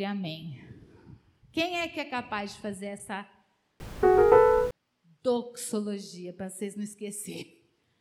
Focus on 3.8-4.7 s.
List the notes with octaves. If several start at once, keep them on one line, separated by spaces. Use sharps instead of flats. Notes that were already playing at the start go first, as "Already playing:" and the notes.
F#4 G#4
G#4 A#4
A4 B4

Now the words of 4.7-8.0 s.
doxologia, para vocês não esquecerem?